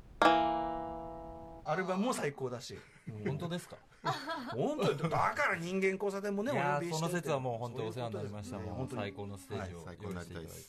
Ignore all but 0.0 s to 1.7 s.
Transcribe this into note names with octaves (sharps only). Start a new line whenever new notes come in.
E3 A#3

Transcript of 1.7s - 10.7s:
アルバムも最高だし。本当ですか？本当にだから人間交差点もねいやお呼びしてーその説はもう本当お世話になりました。もう最高のステージをはい最高用意していになりたいです。